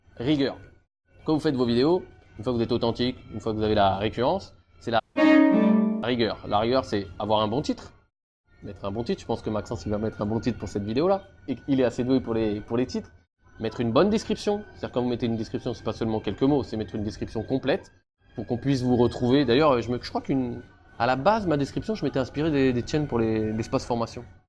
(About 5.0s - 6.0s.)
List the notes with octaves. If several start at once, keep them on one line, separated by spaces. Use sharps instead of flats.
C#4 D#4
G3 A3